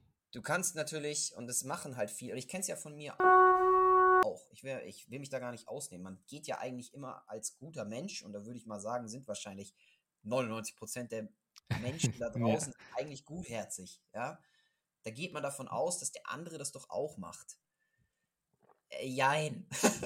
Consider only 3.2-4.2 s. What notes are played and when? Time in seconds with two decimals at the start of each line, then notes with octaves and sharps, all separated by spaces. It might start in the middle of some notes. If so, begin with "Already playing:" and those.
Already playing: F#4
3.55 F#4